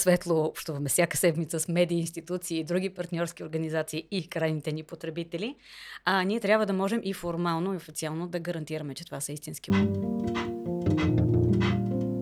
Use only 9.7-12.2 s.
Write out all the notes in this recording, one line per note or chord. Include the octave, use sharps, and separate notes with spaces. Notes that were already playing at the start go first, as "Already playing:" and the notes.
Already playing: G2 G3 G4
G3
A#3
F4
F4
F3
G2 D#3
F2
A#1
F2
A#1
F2
G3
F4
C4